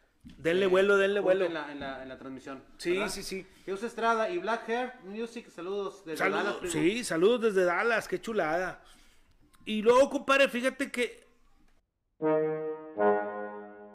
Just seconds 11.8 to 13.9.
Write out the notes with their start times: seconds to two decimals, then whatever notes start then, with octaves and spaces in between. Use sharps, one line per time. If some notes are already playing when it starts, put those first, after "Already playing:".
12.22 D#3
12.98 G#2 G#3